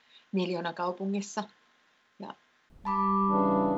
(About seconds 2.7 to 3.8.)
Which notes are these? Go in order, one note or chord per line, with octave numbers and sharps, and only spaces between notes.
G3 A5 B5 D6
C#3 E3 D4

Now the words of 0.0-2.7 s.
miljoonakaupungissa. Ja